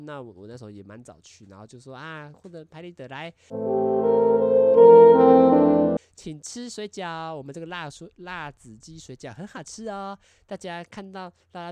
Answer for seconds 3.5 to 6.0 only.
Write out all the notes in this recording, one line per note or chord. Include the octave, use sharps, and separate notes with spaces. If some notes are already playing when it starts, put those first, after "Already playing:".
Already playing: A2 E3 A3 C4
G4
A#4
C5
F2 E3 A3 A#4
C4
D4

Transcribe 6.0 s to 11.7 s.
请吃水饺，我们这个辣水辣子鸡水饺很好吃哦。大家看到辣大家。